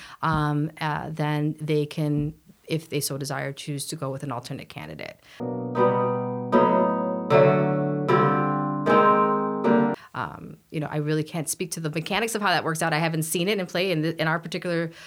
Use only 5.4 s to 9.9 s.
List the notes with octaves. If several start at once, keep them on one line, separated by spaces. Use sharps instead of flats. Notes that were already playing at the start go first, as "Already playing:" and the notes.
Already playing: B2 F#3 A#3 D4
B2 G3 B3 D#4
A2 F#3 B3 D#4
D3 F#3 A3
D3 G3 C4 F4
D#3 G#3 C4 D#4
D3 G3 A#3 D4